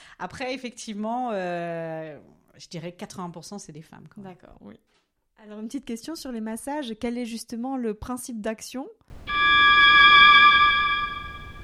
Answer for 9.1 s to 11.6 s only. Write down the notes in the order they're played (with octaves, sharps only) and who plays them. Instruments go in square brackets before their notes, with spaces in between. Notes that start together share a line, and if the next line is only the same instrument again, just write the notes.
[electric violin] D6 G#6